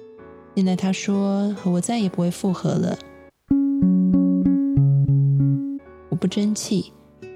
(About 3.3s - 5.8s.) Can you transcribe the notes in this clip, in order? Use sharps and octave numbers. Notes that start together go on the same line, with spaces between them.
C#4
F#3
C#4
C#4
C#3
C#3
C#4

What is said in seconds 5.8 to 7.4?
我不争气，